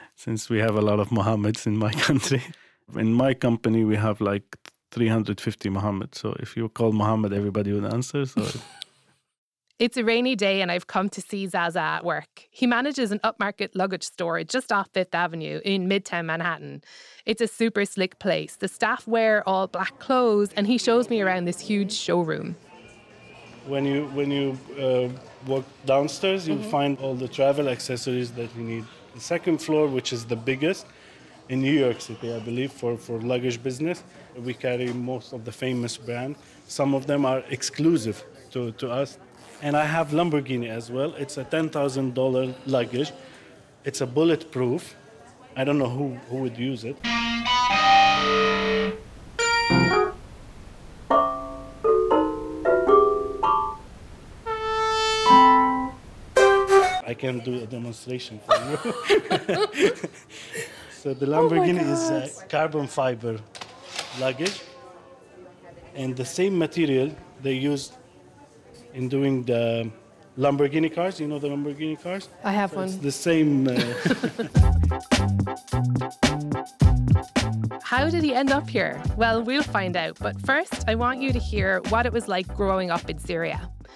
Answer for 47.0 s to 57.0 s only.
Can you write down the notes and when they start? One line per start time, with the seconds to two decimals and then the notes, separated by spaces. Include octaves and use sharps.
47.05 A#3
47.46 F#5 B5
47.70 G2 D#5 G5
48.16 A4
49.39 A#4 D7
49.70 C2 F3
49.91 F#4 G#4
51.10 C#4 C5 E5 A#5 C#6 D6
51.84 F#4 A4
52.11 D#4 A#4 C5 A#5 C6
52.65 F4 F#4 B4 E5
52.87 C#4 G4 G#4 D6
53.43 A5 B5 C#6 D6
54.48 A4
55.26 C4 B5
56.37 G4 C5 G5
56.69 G4
56.81 F#5